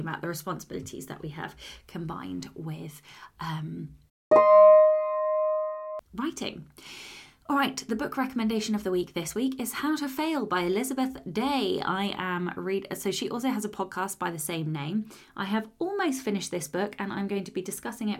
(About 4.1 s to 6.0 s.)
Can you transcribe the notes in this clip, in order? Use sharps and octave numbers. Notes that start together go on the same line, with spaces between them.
D#5 C6